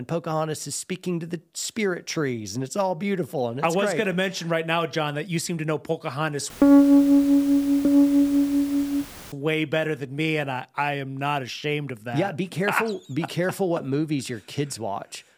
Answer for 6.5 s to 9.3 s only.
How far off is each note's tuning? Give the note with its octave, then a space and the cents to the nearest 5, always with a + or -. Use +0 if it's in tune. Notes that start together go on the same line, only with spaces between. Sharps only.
C#4 +25
C#4 +35